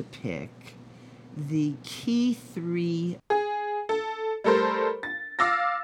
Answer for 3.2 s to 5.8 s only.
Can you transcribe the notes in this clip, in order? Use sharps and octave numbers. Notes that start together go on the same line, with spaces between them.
G#4
A4
G3 A3 A4 A#4 C5
A6
F5 D6 E6 A6 A#6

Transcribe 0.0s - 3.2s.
pick the key three